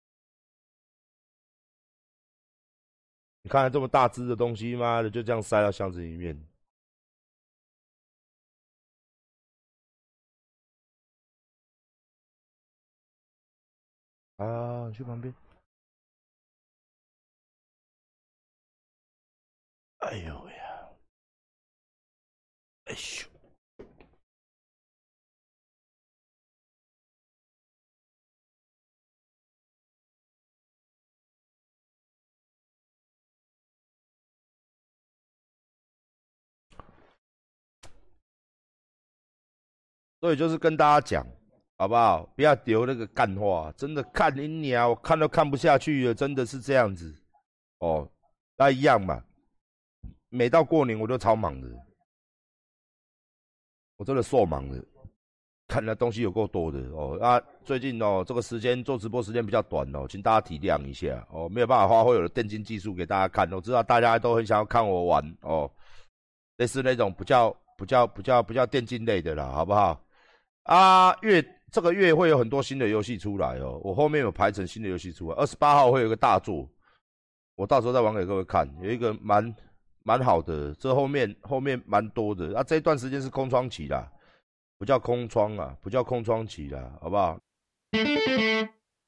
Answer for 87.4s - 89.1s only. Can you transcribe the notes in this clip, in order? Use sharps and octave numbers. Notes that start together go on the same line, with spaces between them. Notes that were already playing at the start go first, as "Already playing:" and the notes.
A3
D4
A4
C4
A3